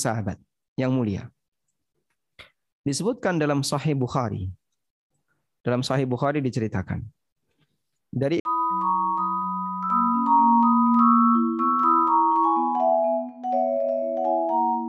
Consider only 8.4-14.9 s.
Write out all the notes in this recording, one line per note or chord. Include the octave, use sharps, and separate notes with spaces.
E4 B5 D#6
F#3
A#5 C#6
E4
F#3 B5 D#6
F#3
F#3
E6
A#3 B5 D#6
C#4
A#5 C#6
A#3
A#3 B5 D#6
A#3
D#6
C#6 E6
A#3
E4
B3 C#6 E6
E6
E4 B5 D#6
E4 A#5 C#6
E4 C#6
G#5 B5
B3
F#5
B3 E5 G#5
B3
B3
F#5
B3 C#5 E5
B3 D#5
C#5 E5
E4
F#5
E4 E5 G#5
A#3 F#5 A#5
E4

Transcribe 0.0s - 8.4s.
sahabat yang mulia. Disebutkan dalam Sahih Bukhari. Dalam Sahih Bukhari diceritakan dari